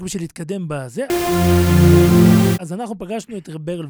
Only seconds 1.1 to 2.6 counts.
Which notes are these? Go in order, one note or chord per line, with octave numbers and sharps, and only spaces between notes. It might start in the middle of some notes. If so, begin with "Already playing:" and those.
Already playing: F4
F2 F3
F2 D3 F3 F4
A2 F3 G4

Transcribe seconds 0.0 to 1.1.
בשביל להתקדם בזה.